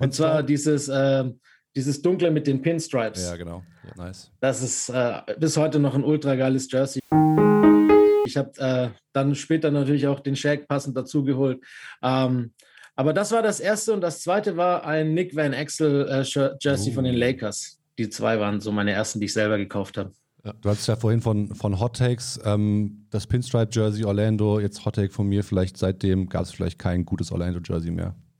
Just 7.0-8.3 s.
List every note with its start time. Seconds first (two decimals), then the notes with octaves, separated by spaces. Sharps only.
7.12 D#3
7.38 G#3
7.63 D#4
7.89 G#4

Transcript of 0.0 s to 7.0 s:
Und zwar dieses, äh, dieses dunkle mit den Pinstripes. Ja, genau. Ja, nice. Das ist äh, bis heute noch ein ultra geiles Jersey.